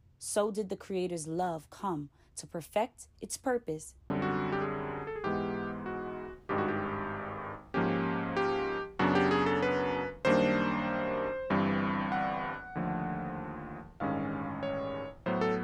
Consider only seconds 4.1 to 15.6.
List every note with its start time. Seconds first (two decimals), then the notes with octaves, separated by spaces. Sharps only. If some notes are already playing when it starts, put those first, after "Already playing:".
Already playing: F#2 D3 G3 C4
4.22 F#4
4.52 G4
4.61 G#4
5.07 A4
5.16 G#4
5.24 G#2 E3 G#3 B3 G4
5.86 F#4
6.49 G#1 G2 D#3 G#3 G4
6.58 F#4
6.68 G4
7.74 G#2 F3 A#3 C#4 G4
8.37 G4
8.99 F#2 C#3 F#3 B3 D4 F#4
9.15 G4
9.31 G#4
9.46 A4
9.62 B4
10.25 F#2 D#3 G3 A#3 D4 C5
11.50 G1 G2 E3 G3 C4
12.12 F#5
12.75 D#2 D3 F3 A3
14.00 A1 G2 D#3 G#3 C#4 F5
14.63 C#5
15.26 A2 F#3 B3 C5
15.41 A4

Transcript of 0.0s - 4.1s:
so did the Creator's love come to perfect its purpose